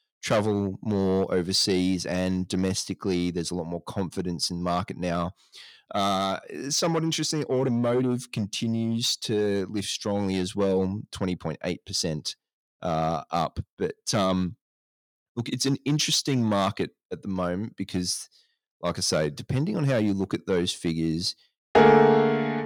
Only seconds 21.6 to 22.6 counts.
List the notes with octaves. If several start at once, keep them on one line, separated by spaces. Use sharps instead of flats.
D3 A3 A#3 G#4 A#4